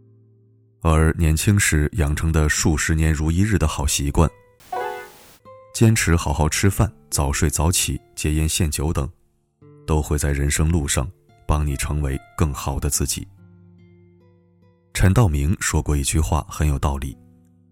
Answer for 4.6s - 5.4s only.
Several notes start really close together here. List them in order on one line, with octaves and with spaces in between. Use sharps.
F#4 B4 G#4 A5